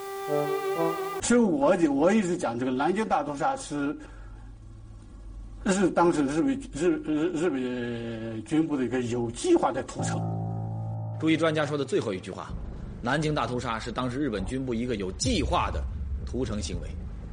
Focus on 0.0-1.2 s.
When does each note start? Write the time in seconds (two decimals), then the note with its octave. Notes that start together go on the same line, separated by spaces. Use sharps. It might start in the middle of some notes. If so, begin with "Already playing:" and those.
Already playing: G4
0.29 D3
0.76 E3